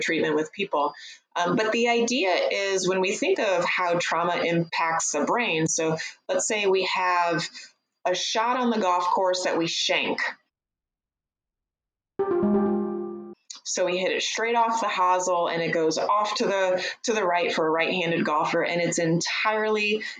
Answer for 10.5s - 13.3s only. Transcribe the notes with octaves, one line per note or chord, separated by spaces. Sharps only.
G4
F4
G#3
G4
F4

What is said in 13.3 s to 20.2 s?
So we hit it straight off the hosel and it goes off to the to the right for a right-handed golfer and it's entirely